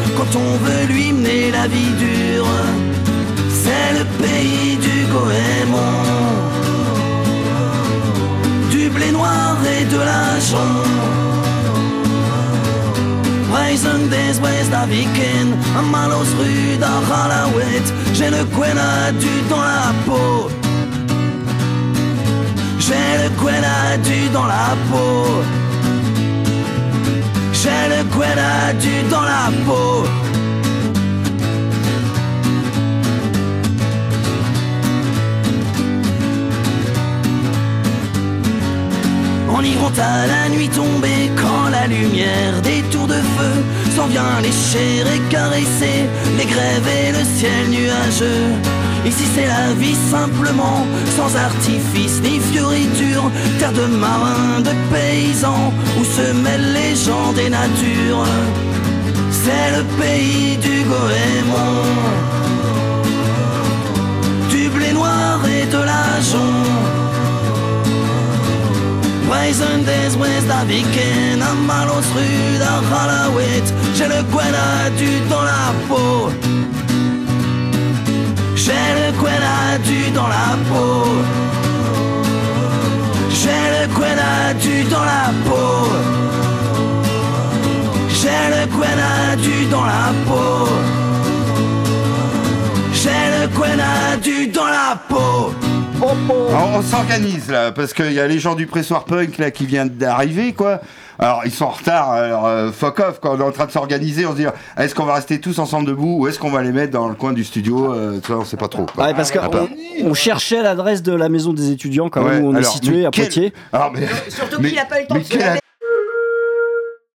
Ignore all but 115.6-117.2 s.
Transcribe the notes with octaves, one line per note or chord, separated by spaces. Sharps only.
A#4
G#4
A#4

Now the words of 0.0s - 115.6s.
quand on veut lui mener la vie dure. C'est le pays du Goémon, du blé noir et de l'argent. Brazen Days, West Daviken, à Malos rue d'Aralawet, j'ai le Gwenadu dans la peau. J'ai le Gwenadu dans la peau. J'ai le Gwenadu dans la peau. Y rentre à la nuit tombée quand la lumière des tours de feu s'en vient lécher et caresser les grèves et le ciel nuageux. Ici c'est la vie simplement, sans artifice ni fioriture, terre de marins, de paysans, où se mêlent les gens des natures. C'est le pays du Goémon, du blé noir et de l'argent. Brazen Days, West Daviken, à Malos rue d'Aralawet, j'ai le Gwenadu dans la peau. J'ai le Gwenadu dans la peau. J'ai le Gwenadu dans la peau. J'ai le Gwenadu dans la peau. J'ai le Gwenadu dans la peau. On, on s'organise là, parce qu'il y a les gens du pressoir punk là qui viennent d'arriver, quoi. Alors ils sont en retard, alors euh, fuck off, quand on est en train de s'organiser, on se dit est-ce qu'on va rester tous ensemble debout ou est-ce qu'on va les mettre dans le coin du studio euh, tu vois, on sait pas trop. quoi. Ouais, parce Ah, qu'on on cherchait l'adresse de la maison des étudiants quand Ouais, même où on alors, est situé à quel- Poitiers. Alors, mais, Surtout mais- qu'il a pas eu le temps de se quelle laver.